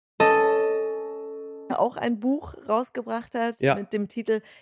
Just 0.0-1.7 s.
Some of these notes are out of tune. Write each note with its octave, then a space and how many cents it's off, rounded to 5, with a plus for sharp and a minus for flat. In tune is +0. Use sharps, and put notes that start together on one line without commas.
C#4 +15 A4 +0 D#5 +0